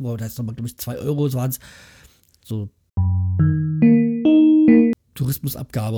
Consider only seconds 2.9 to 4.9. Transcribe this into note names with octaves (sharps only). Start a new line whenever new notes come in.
F#2
D#3
A#3
D#4
A#3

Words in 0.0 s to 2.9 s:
boah, da ist nochmal, glaube ich, zwei Euro, so es, so